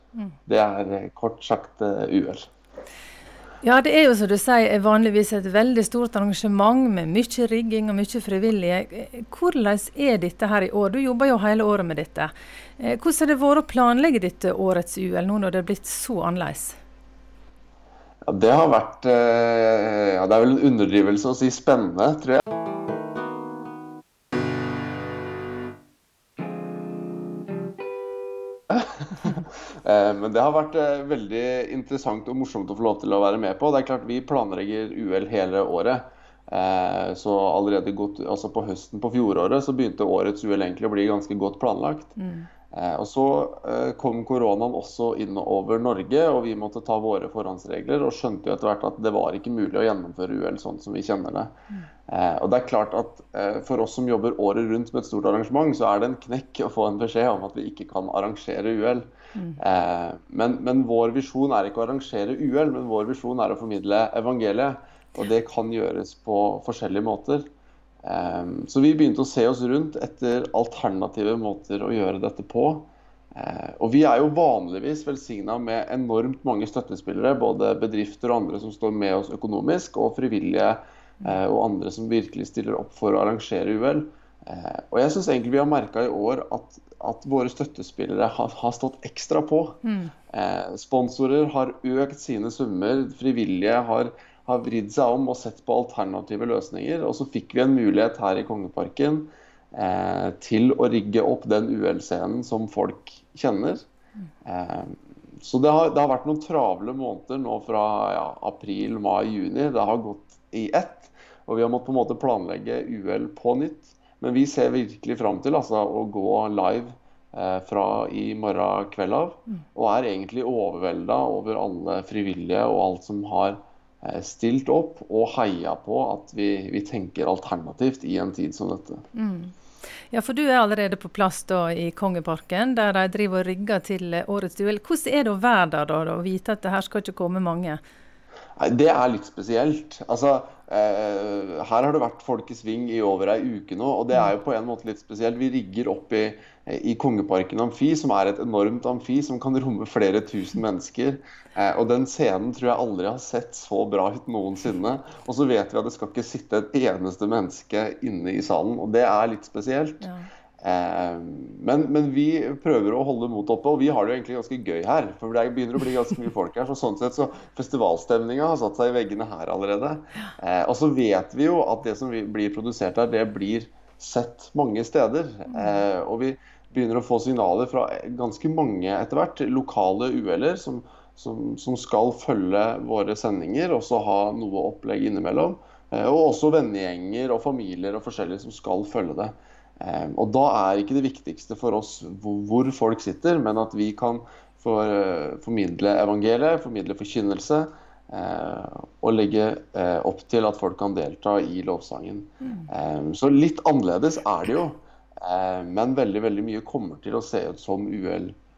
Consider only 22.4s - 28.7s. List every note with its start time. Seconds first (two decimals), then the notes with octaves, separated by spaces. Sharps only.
22.46 E3 A3
22.66 G3
22.88 D#3 A3 B4
23.15 A#3 B3 F#4
23.65 B3
24.32 G1 B2
26.39 D3 F3 G#3 C4 F4 G#4
27.48 C#3 F3 G3
27.79 G4 B4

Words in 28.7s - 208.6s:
jeg. Eh, men det har vært eh, veldig interessant og morsomt å få lov til å være med på. Det er klart Vi planlegger UL hele året. Så allerede godt, altså på høsten på fjoråret så begynte årets UL egentlig å bli ganske godt planlagt. Mm. Eh, og Så eh, kom koronaen også inn over Norge, og vi måtte ta våre forhåndsregler. Og skjønte jo etter hvert at det var ikke mulig å gjennomføre UL sånn som vi kjenner det. Mm. Eh, og det er klart at For oss som jobber året rundt med et stort arrangement, så er det en knekk å få en beskjed om at vi ikke kan arrangere UL. Mm. Men, men vår visjon er ikke å arrangere UL, men vår visjon er å formidle evangeliet. Og det kan gjøres på forskjellige måter. Ehm, så vi begynte å se oss rundt etter alternative måter å gjøre dette på. Ehm, og vi er jo vanligvis velsigna med enormt mange støttespillere, både bedrifter og andre som står med oss økonomisk, og frivillige eh, og andre som virkelig stiller opp for å arrangere UL. Ehm, og jeg syns egentlig vi har merka i år at, at våre støttespillere har, har, stått ekstra på. Mm. Sponsorer har økt sine summer, frivillige har har vridd seg om og sett på alternative løsninger. Og så fikk vi en mulighet her i Kongeparken eh, til å rigge opp den UL-scenen som folk kjenner. Eh, så det har, det har, vært noen travle måneder nå fra ja, april, mai, juni. Det har gått i ett. Og vi har måttet på en måte planlegge UL på nytt. Men vi ser virkelig fram til altså, å gå live eh, fra i morgen kveld av. Mm. Og er egentlig overvelda over alle frivillige og alt som har stilt opp og heia på at vi, vi, tenker alternativt i en tid som dette. Mm. Ja, for du er allerede på plass da i Kongeparken, der de driver og rigger til årets duell. Hvordan er det å være der da, og vite at det her skal ikke komme mange? Det er litt spesielt. Altså, eh, her har det vært folk i sving i over ei uke nå, og det er jo på en måte litt spesielt. Vi rigger opp i, i Kongeparken amfi, som er et enormt amfi som kan romme flere tusen mennesker. Eh, og den scenen tror jeg aldri har sett så bra ut noensinne. Og så vet vi at det skal ikke sitte et eneste menneske inne i salen, og det er litt spesielt. Ja. Eh, men, men, vi prøver å holde motet oppe, og vi har det jo egentlig ganske gøy her. For det begynner å bli ganske mye folk her. Så sånn sett så festivalstemninga har satt seg i veggene her allerede. Eh, og så vet vi jo at det som blir produsert her, det blir sett mange steder. Eh, og vi begynner å få signaler fra ganske mange etter hvert lokale UL-er som, som, som, skal følge våre sendinger, og så ha noe opplegg innimellom. Og også vennegjenger og familier og forskjellige som skal følge det. Eh, og da er ikke det viktigste for oss hvor folk sitter, men at vi kan for, formidle evangeliet, formidle forkynnelse. Eh, og legge eh, opp til at folk kan delta i lovsangen. Mm. Ehm, så litt annerledes er det jo. Men veldig veldig mye kommer til å se ut som UL,